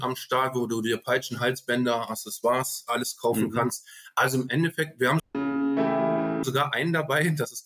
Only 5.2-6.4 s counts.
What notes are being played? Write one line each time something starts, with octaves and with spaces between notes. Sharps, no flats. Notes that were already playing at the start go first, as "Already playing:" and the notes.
C#3
E3 A3 E4 G4
C#3